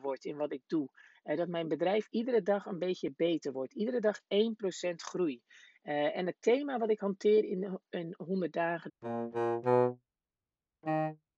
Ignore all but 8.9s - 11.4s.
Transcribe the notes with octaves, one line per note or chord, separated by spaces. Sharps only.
A#2
A#2
B2
D#3